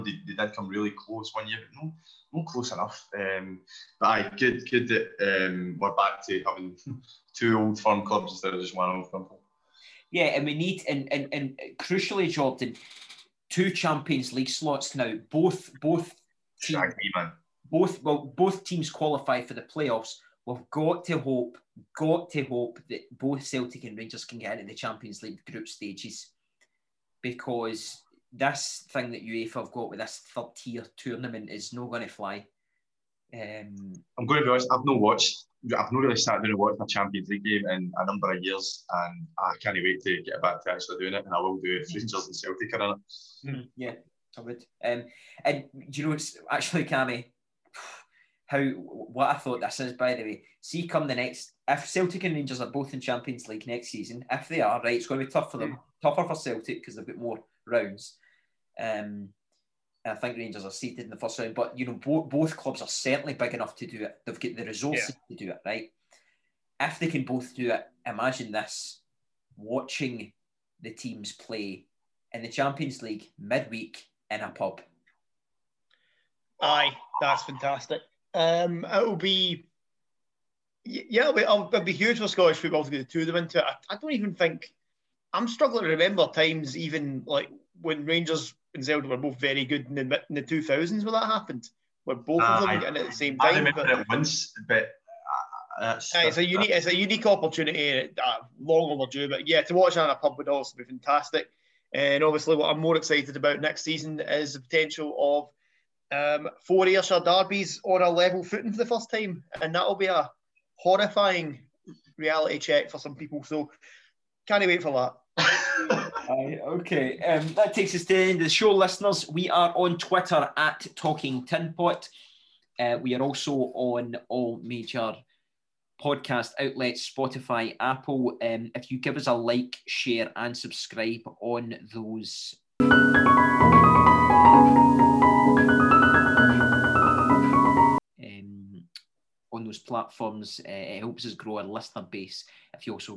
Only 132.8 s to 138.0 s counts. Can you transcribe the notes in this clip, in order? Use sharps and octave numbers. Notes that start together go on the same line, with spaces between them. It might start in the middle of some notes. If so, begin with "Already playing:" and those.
Already playing: C#3 G#3 B3 E6
F#6
G#6
C#6
B5
E2 B2 A#3 B5
C#6
D#6
C#6
B5
G#5
A#5
C#3 G#3 B3 G#5
A#5
A#5
B5
C#3 G#3 B3
G#6
F#6
D#6
E6
F#6
G#6
F#6
B2 A#3 F#6
F#6
F#6
F#6
F#6
E6
D#6
E6
D#6
C#3 G#3 B3 B5
C#6
B5
A#5